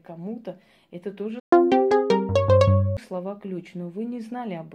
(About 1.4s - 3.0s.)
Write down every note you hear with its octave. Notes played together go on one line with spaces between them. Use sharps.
C4 F4
C4 G4
C4 G#4
G3 A#4
G2
C#5
G2 C5
C#5
G2